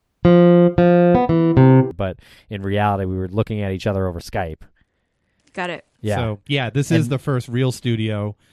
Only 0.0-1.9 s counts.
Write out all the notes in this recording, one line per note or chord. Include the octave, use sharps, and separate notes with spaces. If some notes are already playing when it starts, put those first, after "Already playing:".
F3
F3
B3
E3
C3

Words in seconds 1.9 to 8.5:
But in reality, we were looking at each other over Skype. Got it. Yeah. So, yeah, this and, is the first real studio